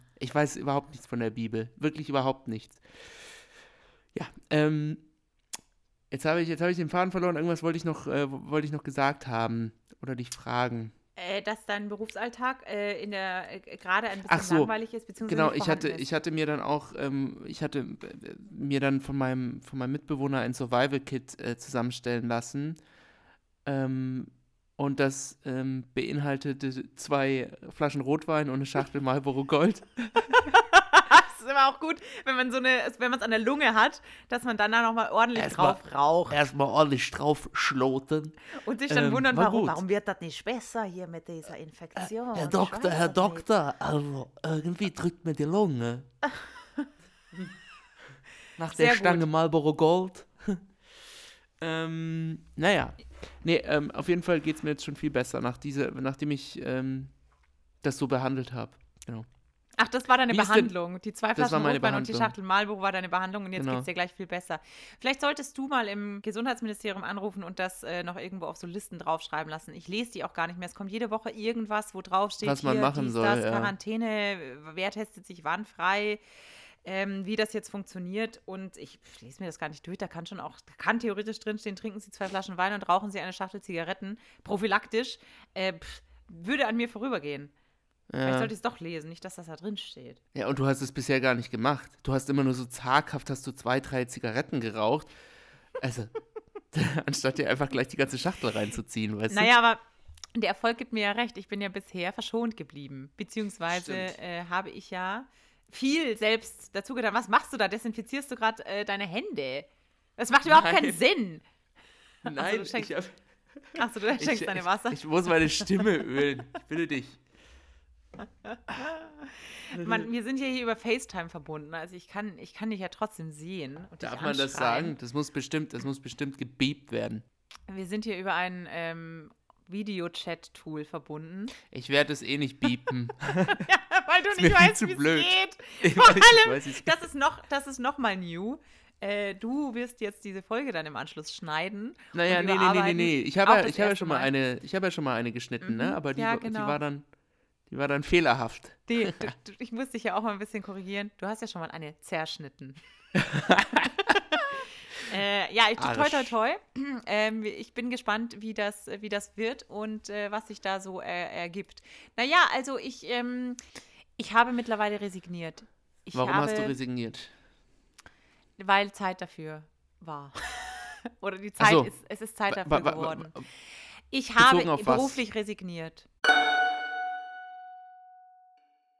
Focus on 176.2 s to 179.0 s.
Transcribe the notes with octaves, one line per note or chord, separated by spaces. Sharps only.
F#5 F#6